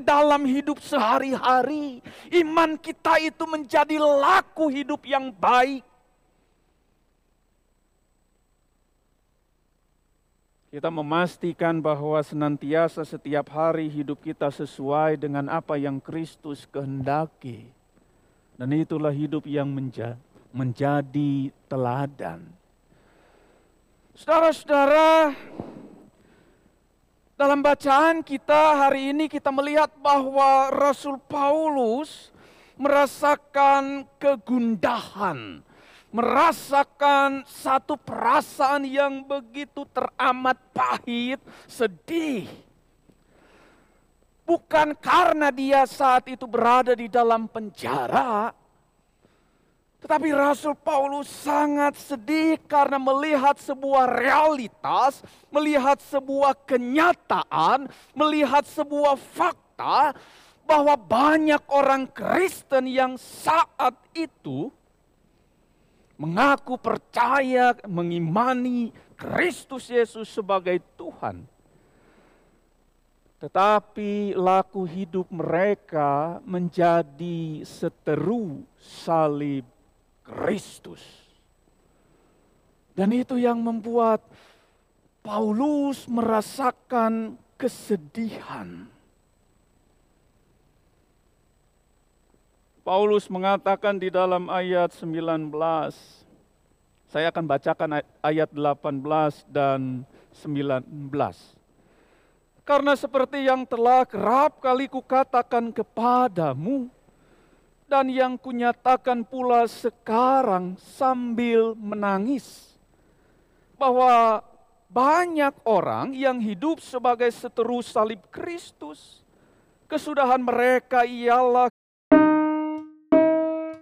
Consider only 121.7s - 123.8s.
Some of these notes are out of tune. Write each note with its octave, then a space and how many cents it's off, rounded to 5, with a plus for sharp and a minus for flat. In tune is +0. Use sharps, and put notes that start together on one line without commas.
D#4 -15
D#4 +45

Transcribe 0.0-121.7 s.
dalam hidup sehari-hari. Iman kita itu menjadi laku hidup yang baik. Kita memastikan bahwa senantiasa setiap hari hidup kita sesuai dengan apa yang Kristus kehendaki. Dan itulah hidup yang menja menjadi teladan. Saudara-saudara, dalam bacaan kita hari ini kita melihat bahwa Rasul Paulus merasakan kegundahan, merasakan satu perasaan yang begitu teramat pahit, sedih. Bukan karena dia saat itu berada di dalam penjara, tetapi Rasul Paulus sangat sedih karena melihat sebuah realitas, melihat sebuah kenyataan, melihat sebuah fakta bahwa banyak orang Kristen yang saat itu mengaku percaya, mengimani Kristus Yesus sebagai Tuhan. Tetapi laku hidup mereka menjadi seteru salib Kristus. Dan itu yang membuat Paulus merasakan kesedihan. Paulus mengatakan di dalam ayat 19, saya akan bacakan ayat 18 dan 19. Karena seperti yang telah kerap kali kukatakan kepadamu, dan yang kunyatakan pula sekarang sambil menangis bahwa banyak orang yang hidup sebagai seteru salib Kristus. Kesudahan mereka ialah